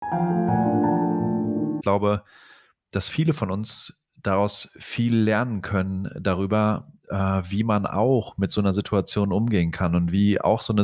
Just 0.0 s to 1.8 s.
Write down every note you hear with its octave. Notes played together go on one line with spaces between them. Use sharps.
G#5
F3 F5 G5
A3
A#2 F#5 G#5
D4
F3 G5 A5
A3
A#2
D4
D#3